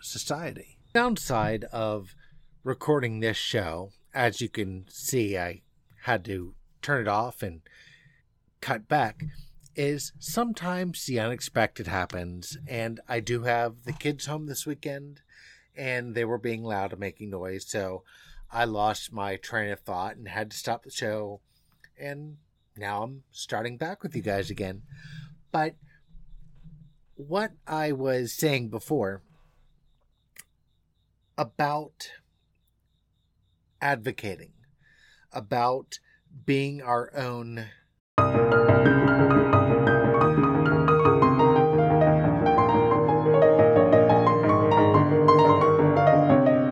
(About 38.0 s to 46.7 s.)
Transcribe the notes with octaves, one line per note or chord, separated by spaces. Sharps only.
C2 D#6
A#2
A#2 F6
C2
C#3 G6
C#3
F6
C#2
D#6
C#3
C2 D#6
A#2
A#2 G6
A#2
C#6
D#2 D#6
C#3
D#6
D#2
F6
D#2
D#3 D#6
C#6
C#2 D#6
C3 C6
D#3 A#5
D#3 G5
D#2
F5
D#2
D#5
D#2
A#1
A#2
G5
A#2 C6
A#5
A#2
G#1 C6
G#1 G#5
D#3
C#5
D#3 D#5
A#2 D#5
A#1 C#5
A#2 D#5
A#1 G#5
D#3 C6
G#2
C#6
D#3
A#5
G#2
G1 C6
D#3
D#3 C6
A#5
G2 C6
D#3 C#6
G1
G1 F5
D#5
G1
C3 C#5
D#5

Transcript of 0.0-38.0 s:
society. Downside of recording this show, as you can see, I had to turn it off and cut back is sometimes the unexpected happens, and I do have the kids home this weekend, and they were being loud and making noise, so I lost my train of thought and had to stop the show, and now I'm starting back with you guys again. But what I was saying before about advocating, about being our own